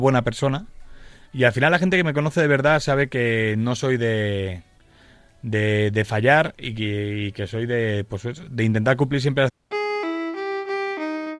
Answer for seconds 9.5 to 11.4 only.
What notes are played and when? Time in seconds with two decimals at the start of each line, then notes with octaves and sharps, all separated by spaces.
9.72 G#4
10.03 E4
10.36 G4
10.67 G4
11.00 D#4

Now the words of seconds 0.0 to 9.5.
buena persona, y al final la gente que me conoce de verdad sabe que no soy de, de, de fallar y que, y que soy de, pues, de intentar cumplir siempre al